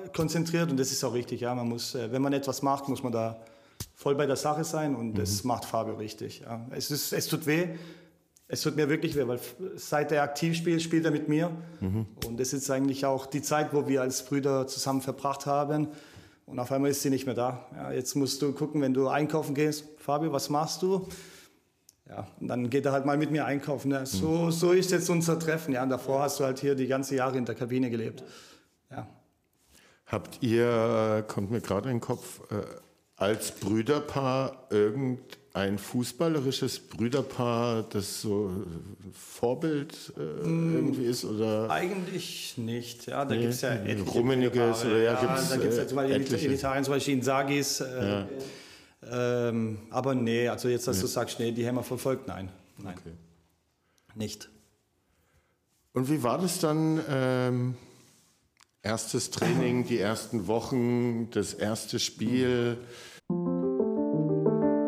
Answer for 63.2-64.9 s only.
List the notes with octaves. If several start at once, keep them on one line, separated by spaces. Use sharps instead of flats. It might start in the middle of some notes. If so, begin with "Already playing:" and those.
F3
C4
G4
A3
D4
D#3
G4
A3
D4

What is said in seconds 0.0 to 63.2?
konzentriert und das ist auch richtig. Ja, man muss, äh, wenn man etwas macht, muss man da voll bei der Sache sein und mhm. das macht Fabio richtig. Ja. Es, ist, es tut weh, es tut mir wirklich weh, weil seit er aktiv spielt, spielt er mit mir. Mhm. Und das ist eigentlich auch die Zeit, wo wir als Brüder zusammen verbracht haben. Und auf einmal ist sie nicht mehr da. Ja, jetzt musst du gucken, wenn du einkaufen gehst, Fabio, was machst du? Ja, und dann geht er halt mal mit mir einkaufen. Ja, so, mhm. so ist jetzt unser Treffen. Ja, und davor hast du halt hier die ganze Jahre in der Kabine gelebt. Ja. Habt ihr, kommt mir gerade in den Kopf, äh, als Brüderpaar irgendein fußballerisches Brüderpaar, das so Vorbild äh, mm, irgendwie ist? Oder? Eigentlich nicht. Ja, da nee, gibt es ja etliche Rummeniges oder ja, ja Da gibt es ja zum Beispiel in, in Italien zum Beispiel Insagis. Äh, ja. ähm, aber nee, also jetzt, dass nee. du sagst, nee, die wir verfolgt, nein. Nein. Okay. Nicht. Und wie war das dann? Ähm, erstes Training, die ersten Wochen, das erste Spiel.